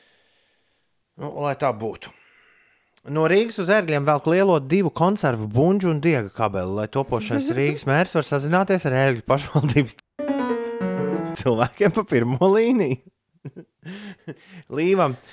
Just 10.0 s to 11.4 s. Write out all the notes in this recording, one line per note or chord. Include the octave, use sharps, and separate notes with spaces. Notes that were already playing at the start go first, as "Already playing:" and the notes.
D4
C#4
B3
A#3
F#3
D3
E3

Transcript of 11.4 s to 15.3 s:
cilvēkiem pa pirmo līniju. Līvam,